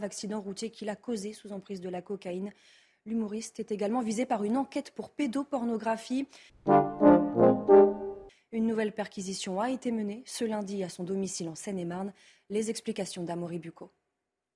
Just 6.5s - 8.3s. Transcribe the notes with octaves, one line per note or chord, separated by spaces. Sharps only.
D3 G3 D4 F4
F3 G#3 D4
A#2 F3 G#3 C4
G#3 D4 G4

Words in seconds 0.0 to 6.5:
accident routier qu'il a causé sous emprise de la cocaïne. L'humoriste est également visé par une enquête pour pédopornographie.